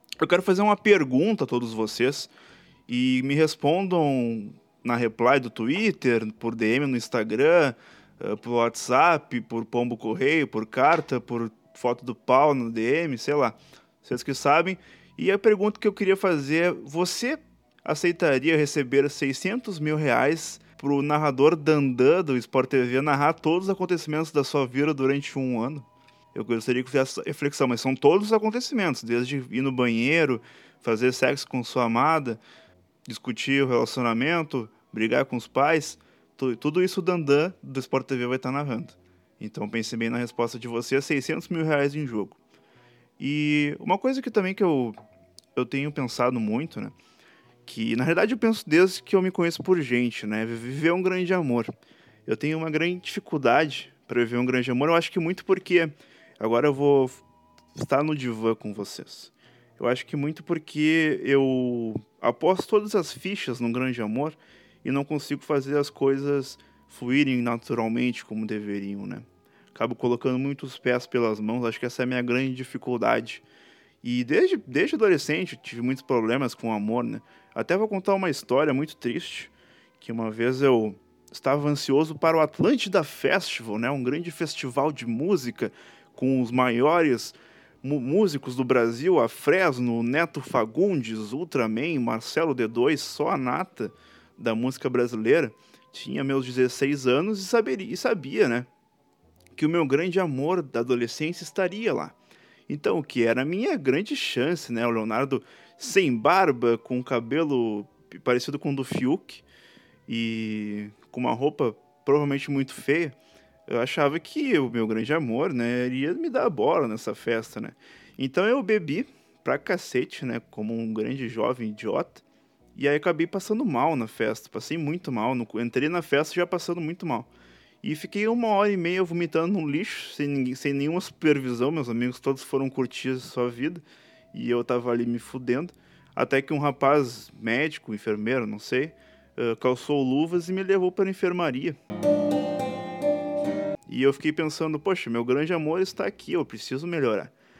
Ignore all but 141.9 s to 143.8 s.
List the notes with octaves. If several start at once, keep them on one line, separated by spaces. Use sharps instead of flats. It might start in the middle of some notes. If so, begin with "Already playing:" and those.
Already playing: G#2 F3 G#3
D4
C4
C4
D4
G2 D#3 G3 A#3 D#4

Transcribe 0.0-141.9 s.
eu quero fazer uma pergunta a todos vocês e me respondam na reply do Twitter, por DM no Instagram, eh, por WhatsApp, por pombo correio, por carta, por foto do pau no DM, sei lá. Vocês que sabem. E a pergunta que eu queria fazer é: você aceitaria receber 600 mil reais para o narrador Dandan do Sport TV narrar todos os acontecimentos da sua vida durante um ano? Eu gostaria que fizesse essa reflexão, mas são todos os acontecimentos, desde ir no banheiro, fazer sexo com sua amada, discutir o relacionamento, brigar com os pais, tudo isso o Dandan do Sport TV vai estar narrando. Então pense bem na resposta de você, 600 mil reais em jogo. E uma coisa que também que eu, eu tenho pensado muito, né? Que na verdade eu penso desde que eu me conheço por gente, né? Viver um grande amor. Eu tenho uma grande dificuldade para viver um grande amor. Eu acho que muito porque agora eu vou estar no divã com vocês. Eu acho que muito porque eu aposto todas as fichas num grande amor e não consigo fazer as coisas fluírem naturalmente como deveriam, né? acabo colocando muitos pés pelas mãos, acho que essa é a minha grande dificuldade. E desde, desde adolescente tive muitos problemas com o amor, né? Até vou contar uma história muito triste, que uma vez eu estava ansioso para o Atlântida Festival, né? Um grande festival de música com os maiores músicos do Brasil, a Fresno, Neto Fagundes, Ultraman, Marcelo D2, só a nata da música brasileira. Tinha meus 16 anos e, saberia, e sabia, né? que o meu grande amor da adolescência estaria lá. Então, o que era a minha grande chance, né? O Leonardo sem barba, com cabelo parecido com o do Fiuk e com uma roupa provavelmente muito feia. Eu achava que o meu grande amor, né, iria me dar a bola nessa festa, né? Então eu bebi pra cacete, né, como um grande jovem idiota. E aí acabei passando mal na festa, passei muito mal. Entrei na festa já passando muito mal. E fiquei uma hora e meia vomitando no lixo, sem, sem nenhuma supervisão. Meus amigos todos foram curtir sua vida. E eu tava ali me fudendo. Até que um rapaz médico, enfermeiro, não sei, uh, calçou luvas e me levou para a enfermaria.